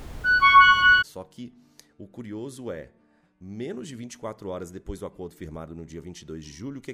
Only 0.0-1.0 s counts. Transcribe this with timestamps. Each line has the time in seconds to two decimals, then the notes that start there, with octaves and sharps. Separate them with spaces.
0.24 F#6
0.41 C#6
0.58 F#6
0.84 F#6